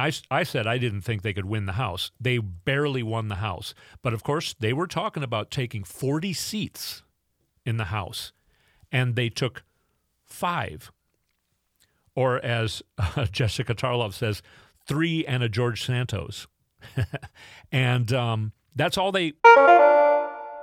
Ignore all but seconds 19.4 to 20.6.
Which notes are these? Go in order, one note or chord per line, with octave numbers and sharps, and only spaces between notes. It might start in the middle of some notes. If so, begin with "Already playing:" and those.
A#4
C#4
F4
D4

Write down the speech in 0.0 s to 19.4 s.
I, I said I didn't think they could win the House. They barely won the House. But of course, they were talking about taking 40 seats in the House, and they took five. Or as uh, Jessica Tarlov says, three and a George Santos. and um, that's all they